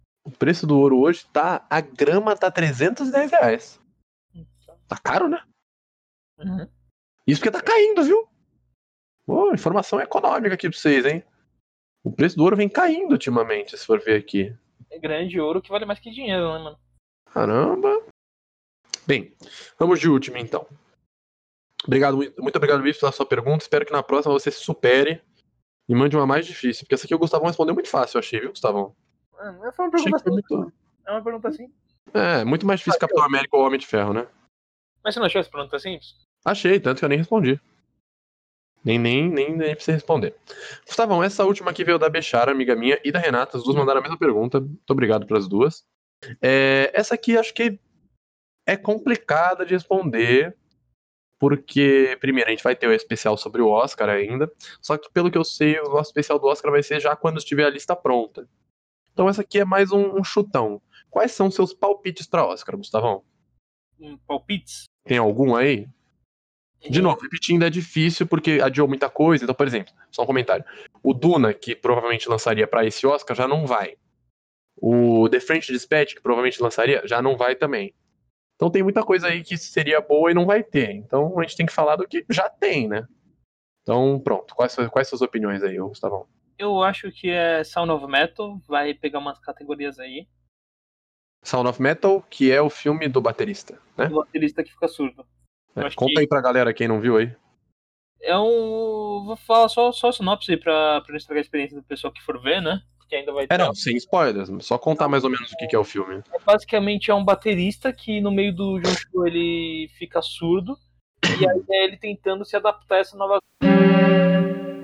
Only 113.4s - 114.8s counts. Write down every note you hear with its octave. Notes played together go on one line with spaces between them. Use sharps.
F3 G3 C#4 C#5